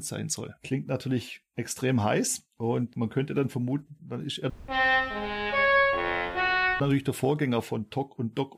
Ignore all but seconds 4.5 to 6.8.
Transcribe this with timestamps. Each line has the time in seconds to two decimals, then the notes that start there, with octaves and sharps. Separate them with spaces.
4.69 C4
5.11 G#3
5.52 C#5
5.93 F2
6.35 F#4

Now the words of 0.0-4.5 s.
sein soll. Klingt natürlich extrem heiß und man könnte dann vermuten, dann ist er